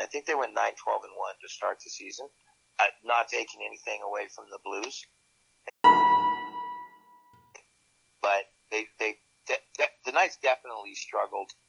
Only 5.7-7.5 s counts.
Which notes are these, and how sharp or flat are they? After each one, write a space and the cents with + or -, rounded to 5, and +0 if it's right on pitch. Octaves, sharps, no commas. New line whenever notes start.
B5 -20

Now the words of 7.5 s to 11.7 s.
but they they de- the Knights definitely struggled